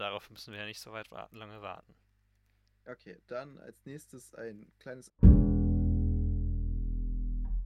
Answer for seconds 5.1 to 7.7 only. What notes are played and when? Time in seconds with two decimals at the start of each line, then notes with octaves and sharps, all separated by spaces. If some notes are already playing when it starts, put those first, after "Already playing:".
5.23 E1 E2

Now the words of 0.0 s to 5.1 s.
darauf müssen wir ja nicht so weit warten, lange warten. Okay, dann als nächstes ein kleines